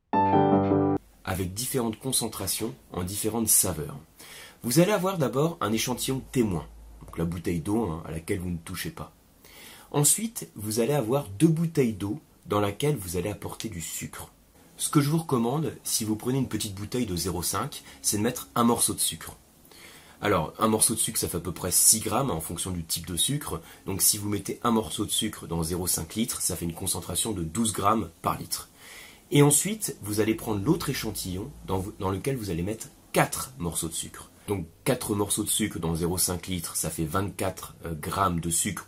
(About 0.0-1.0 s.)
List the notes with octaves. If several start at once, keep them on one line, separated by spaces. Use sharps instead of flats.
G2 A5
D3 G3 G5
G2
D3 G3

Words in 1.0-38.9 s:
avec différentes concentrations en différentes saveurs. Vous allez avoir d'abord un échantillon témoin, donc la bouteille d'eau hein, à laquelle vous ne touchez pas. Ensuite, vous allez avoir deux bouteilles d'eau dans laquelle vous allez apporter du sucre. Ce que je vous recommande, si vous prenez une petite bouteille de 0,5, c'est de mettre un morceau de sucre. Alors, un morceau de sucre, ça fait à peu près 6 grammes en fonction du type de sucre. Donc, si vous mettez un morceau de sucre dans 0,5 litres, ça fait une concentration de 12 grammes par litre. Et ensuite, vous allez prendre l'autre échantillon dans, dans lequel vous allez mettre 4 morceaux de sucre. Donc 4 morceaux de sucre dans 0,5 litres, ça fait 24 euh, grammes de sucre